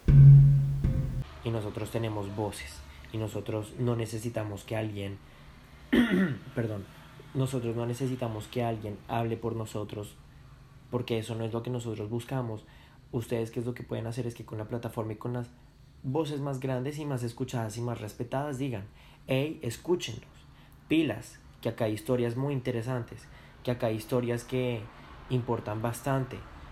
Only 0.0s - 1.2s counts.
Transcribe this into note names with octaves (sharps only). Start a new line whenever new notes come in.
C#3
C3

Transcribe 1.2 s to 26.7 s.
y nosotros tenemos voces y nosotros no necesitamos que alguien, perdón, nosotros no necesitamos que alguien hable por nosotros porque eso no es lo que nosotros buscamos. Ustedes qué es lo que pueden hacer es que con la plataforma y con las voces más grandes y más escuchadas y más respetadas digan, hey, escúchenos, pilas, que acá hay historias muy interesantes, que acá hay historias que importan bastante,